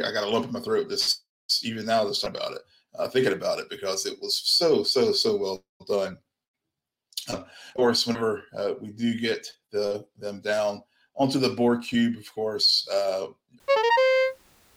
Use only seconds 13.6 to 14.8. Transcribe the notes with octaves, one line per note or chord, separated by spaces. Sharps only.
C#5
A4
A#4
A#5
C5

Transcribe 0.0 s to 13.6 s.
I got a lump in my throat this even now. This time about it, uh, thinking about it because it was so, so, so well done. Uh, of course, whenever uh, we do get the them down onto the Borg cube, of course, uh,